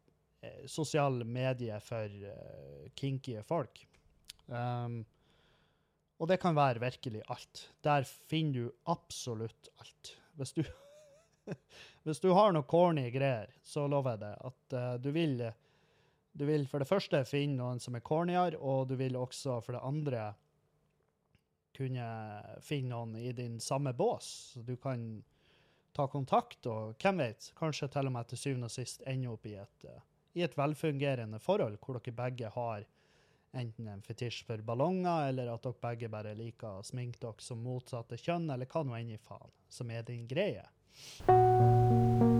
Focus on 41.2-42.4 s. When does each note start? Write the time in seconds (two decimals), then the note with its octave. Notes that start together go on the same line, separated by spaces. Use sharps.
41.29 A#2 F#4 F#5
41.60 A#2
41.91 A#3
42.21 A#3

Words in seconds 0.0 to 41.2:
eh, sosiale medier for uh, kinky folk. Um, Og det kan være virkelig alt. Der finner du absolutt alt. Hvis du, hvis du har noe corny greier, så lover jeg deg at uh, du vil Du vil for det første finne noen som er cornyere, og du vil også for det andre kunne finne noen i din samme bås. Du kan ta kontakt, og hvem vet, kanskje til og med til syvende og sist ende opp i et, uh, i et velfungerende forhold hvor dere begge har enten en fetisj for ballonger, eller at dere begge bare liker å sminke dere som motsatte kjønn, eller hva nå enn i faen som er din greie.